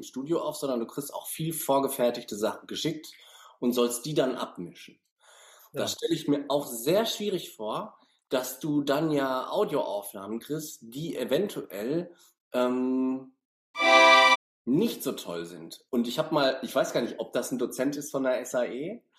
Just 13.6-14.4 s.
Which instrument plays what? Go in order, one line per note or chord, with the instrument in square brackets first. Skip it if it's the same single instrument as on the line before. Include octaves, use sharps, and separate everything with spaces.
[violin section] C4 E4 G4 B5 D6